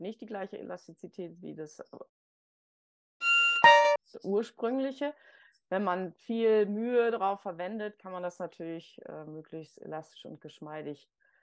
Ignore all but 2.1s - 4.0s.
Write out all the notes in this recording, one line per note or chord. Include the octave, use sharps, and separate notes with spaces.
F6
D5 A#5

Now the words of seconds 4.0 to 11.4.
ursprüngliche. Wenn man viel Mühe drauf verwendet, kann man das natürlich äh, möglichst elastisch und geschmeidig